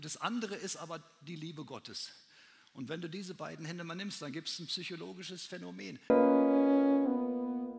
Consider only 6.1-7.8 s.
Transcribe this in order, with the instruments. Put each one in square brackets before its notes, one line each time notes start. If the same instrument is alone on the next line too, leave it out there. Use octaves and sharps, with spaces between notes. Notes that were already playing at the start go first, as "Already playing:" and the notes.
Already playing: [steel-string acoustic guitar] A#3 F4 B4 D#5 [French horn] C#4
[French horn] B3